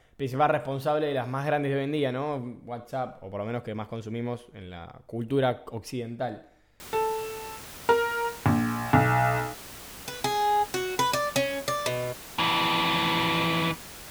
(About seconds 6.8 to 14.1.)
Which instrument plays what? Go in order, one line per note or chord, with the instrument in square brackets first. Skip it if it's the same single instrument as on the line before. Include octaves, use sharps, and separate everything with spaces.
[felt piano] A4
A#4
A#1
B1
[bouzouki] B4
G#4
F#4
B4
D5
C#4
D5
B2
[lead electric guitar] F2 E3